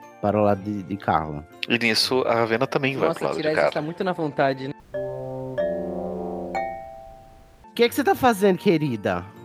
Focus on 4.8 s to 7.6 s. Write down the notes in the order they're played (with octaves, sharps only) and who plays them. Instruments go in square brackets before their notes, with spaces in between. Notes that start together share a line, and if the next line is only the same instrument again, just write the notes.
[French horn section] C3 [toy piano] D5
[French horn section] F2 F#3 [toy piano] D5 E5
[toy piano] E5 G5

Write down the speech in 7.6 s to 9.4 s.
O que, é que você tá fazendo, querida?